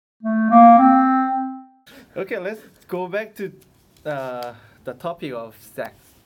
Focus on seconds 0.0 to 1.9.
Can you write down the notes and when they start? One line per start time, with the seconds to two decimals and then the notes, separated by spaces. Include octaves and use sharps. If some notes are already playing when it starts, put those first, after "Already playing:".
0.23 A3
0.50 A#3
0.78 C4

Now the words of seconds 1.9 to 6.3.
okay, let's go back to uh, the topic of sex.